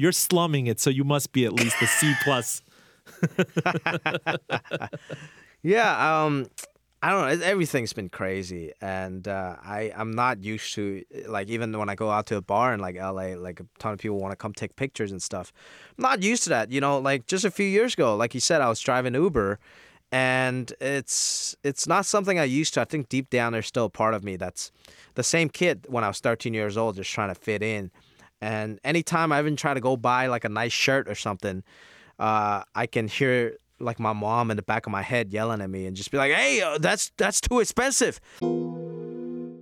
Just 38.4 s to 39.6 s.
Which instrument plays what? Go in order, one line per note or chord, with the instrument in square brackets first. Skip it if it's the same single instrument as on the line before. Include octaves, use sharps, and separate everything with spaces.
[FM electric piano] E3 B3 F4 G#4 A#4 B4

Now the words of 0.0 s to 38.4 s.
You're slumming it, so you must be at least a C plus. Yeah, um, I don't know. Everything's been crazy, and uh, I I'm not used to like even when I go out to a bar in like LA, like a ton of people want to come take pictures and stuff. I'm not used to that, you know. Like just a few years ago, like you said, I was driving Uber, and it's it's not something I used to. I think deep down there's still a part of me that's the same kid when I was 13 years old, just trying to fit in. And anytime I even try to go buy like a nice shirt or something, uh, I can hear like my mom in the back of my head yelling at me and just be like, "Hey, uh, that's that's too expensive.